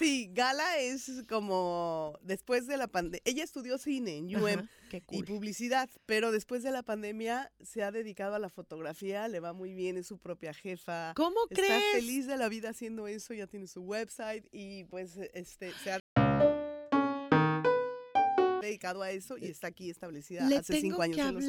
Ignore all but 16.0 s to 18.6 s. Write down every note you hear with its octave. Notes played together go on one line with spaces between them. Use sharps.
C#2
D4
C#4
D#3
B4
G5
F#4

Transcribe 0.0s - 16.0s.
Sí, Gala es como después de la pandemia. Ella estudió cine en UM Ajá, y publicidad, pero después de la pandemia se ha dedicado a la fotografía, le va muy bien, es su propia jefa. ¿Cómo Está crees? feliz de la vida haciendo eso, ya tiene su website y pues este se ha